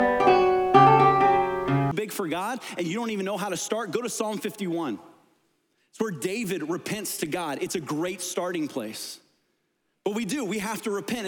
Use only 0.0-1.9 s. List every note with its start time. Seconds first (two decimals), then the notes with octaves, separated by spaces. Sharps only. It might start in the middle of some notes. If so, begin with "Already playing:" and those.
Already playing: G3 B3
0.20 G4
0.27 F#3 F#4
0.74 C#3 G4
0.86 A4
0.99 G4
1.20 F#3 G4
1.68 C#3